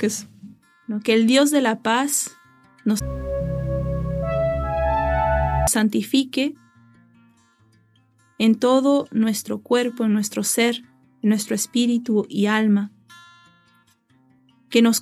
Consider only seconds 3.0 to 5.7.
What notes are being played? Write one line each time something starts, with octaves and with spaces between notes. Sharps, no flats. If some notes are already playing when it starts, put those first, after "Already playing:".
Already playing: C2 C3 C#5
C3
E3
C2
C2
C#3 E5
C#2
G#5
C#2
A5
C#2 F#5
C#2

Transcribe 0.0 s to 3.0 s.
us ¿no? que el Dios de la paz nos